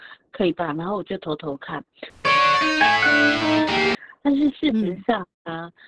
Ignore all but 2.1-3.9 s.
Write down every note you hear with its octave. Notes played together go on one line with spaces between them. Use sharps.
C#5 D5 F#5
D#4
A2 A3 G#5
D4 F#5
D#4
E2 A#3 G4